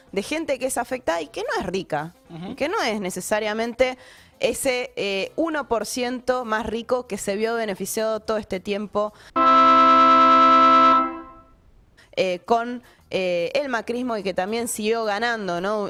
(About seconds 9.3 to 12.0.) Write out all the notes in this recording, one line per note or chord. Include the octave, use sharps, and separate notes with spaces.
C4 E4